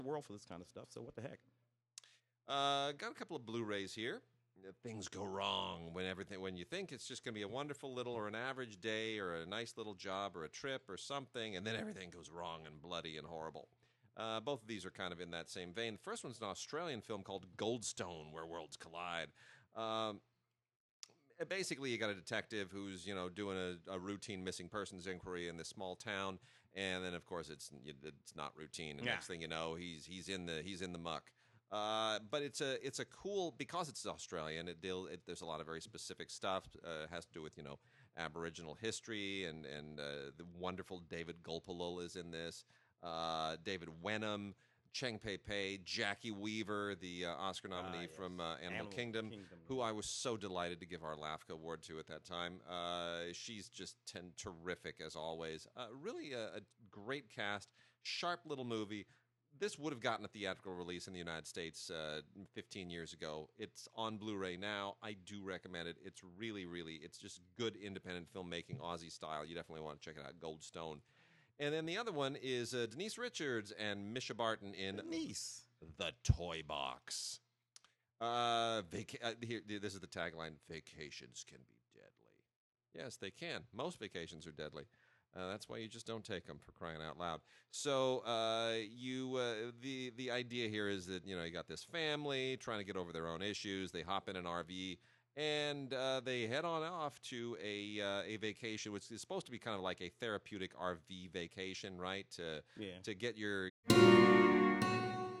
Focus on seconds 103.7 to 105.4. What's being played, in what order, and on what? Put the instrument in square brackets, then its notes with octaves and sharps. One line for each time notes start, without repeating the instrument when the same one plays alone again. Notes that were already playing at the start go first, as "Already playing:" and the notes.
[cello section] G3 A#3 D4 F#4 [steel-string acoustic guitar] F4
[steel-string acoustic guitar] F#4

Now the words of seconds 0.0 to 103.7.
a world for this kind of stuff, so what the heck? Uh, got a couple of Blu-rays here. Things go wrong when everything when you think it's just going to be a wonderful little or an average day or a nice little job or a trip or something, and then everything goes wrong and bloody and horrible. Uh, both of these are kind of in that same vein. The first one's an Australian film called Goldstone, Where Worlds Collide. Um, basically you got a detective who's you know doing a, a routine missing persons inquiry in this small town and then of course it's it's not routine and Yeah. next thing you know he's he's in the he's in the muck uh, but it's a it's a cool because it's Australian. It deal it, there's a lot of very specific stuff. Uh, it has to do with you know Aboriginal history and and uh, the wonderful David Gulpilil is in this. Uh, David Wenham, Cheng Pei Pei, Jacki Weaver, the uh, Oscar nominee Ah, yes. from uh, Animal, Animal Kingdom, Kingdom. who I was so delighted to give our LAFCA award to at that time. Uh, she's just ten- terrific as always. Uh, really a, a great cast, sharp little movie. This would have gotten a theatrical release in the United States uh, 15 years ago. It's on Blu-ray now. I do recommend it. It's really, really, it's just good independent filmmaking, Aussie style. You definitely want to check it out. Goldstone. And then the other one is uh, Denise Richards and Mischa Barton in Nice. the toy box. Uh, vaca- uh, here, this is the tagline: Vacations can be deadly. Yes, they can. Most vacations are deadly. Uh, that's why you just don't take them for crying out loud. So uh, you, uh, the the idea here is that you know you got this family trying to get over their own issues. They hop in an RV and uh, they head on off to a uh, a vacation, which is supposed to be kind of like a therapeutic RV vacation, right? To Yeah. to get your